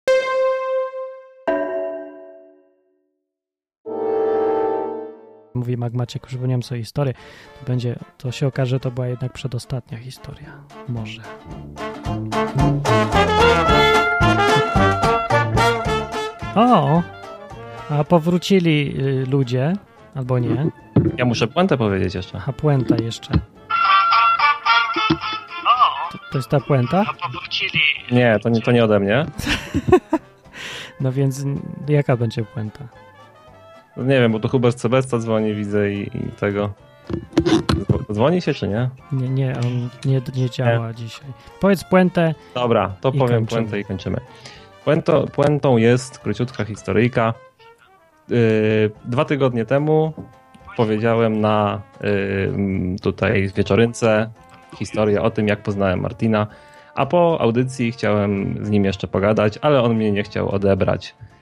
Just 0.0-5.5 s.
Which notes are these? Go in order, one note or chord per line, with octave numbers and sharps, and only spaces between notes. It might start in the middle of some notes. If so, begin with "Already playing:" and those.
C5
D4 F#4 C#5 E5 B5
A2 A#3 D#4 G4 A4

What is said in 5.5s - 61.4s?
Mówi Mag Maciek, przypomniałem sobie historię. To będzie, to się okaże, że to była jednak przedostatnia historia. Może. O! A powrócili y, ludzie, albo nie. Ja muszę puentę powiedzieć jeszcze. Aha, puenta jeszcze. To, to jest ta puenta? Nie, to nie, to nie ode mnie. No więc jaka będzie puenta? No Nie wiem, bo tu Hubert Sebesta dzwoni, widzę i, i tego. Dzwo- Dzwoni się czy nie? Nie, nie, on nie, nie działa dzisiaj. Powiedz puentę. Dobra, to I powiem kończymy. puentę i kończymy. Puento, puentą jest króciutka historyjka. Yy, dwa tygodnie temu powiedziałem na yy, tutaj wieczorynce historię o tym, jak poznałem Martina, a po audycji chciałem z nim jeszcze pogadać, ale on mnie nie chciał odebrać.